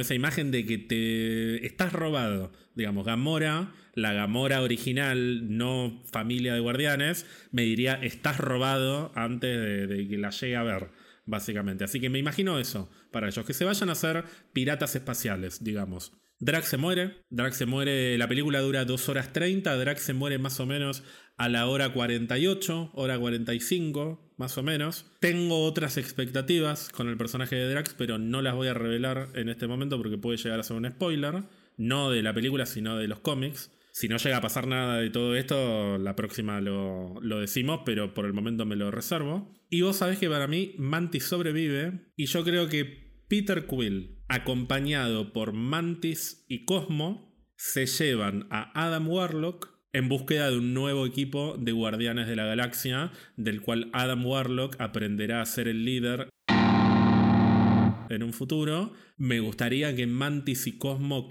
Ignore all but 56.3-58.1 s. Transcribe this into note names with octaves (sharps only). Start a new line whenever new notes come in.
G2 A#2